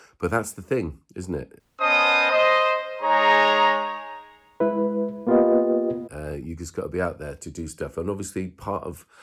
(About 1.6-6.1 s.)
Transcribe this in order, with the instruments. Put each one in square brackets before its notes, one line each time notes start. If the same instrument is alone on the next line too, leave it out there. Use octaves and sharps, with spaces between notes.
[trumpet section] B3 C#4 C5 D#5 A5 D#6
C5 D#5
G#3 D#4 G#4 C#5 A#5
[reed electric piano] G#3 E4 B4
A#3 B3 F4 G4 B4 D#5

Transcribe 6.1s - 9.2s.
Uh, you just got to be out there to do stuff. And obviously, part of